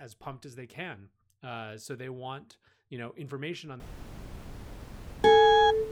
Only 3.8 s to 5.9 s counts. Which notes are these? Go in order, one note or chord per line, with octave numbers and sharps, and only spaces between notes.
A4 G#5